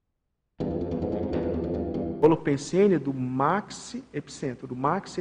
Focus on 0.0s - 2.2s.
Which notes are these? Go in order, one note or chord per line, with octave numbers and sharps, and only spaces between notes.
E2 G2
F2
F2
E2 G2
F2 G#2
F2 G#2
F2 G#2
E2 G2
F2
E2
F2
E2 G2
E2 G2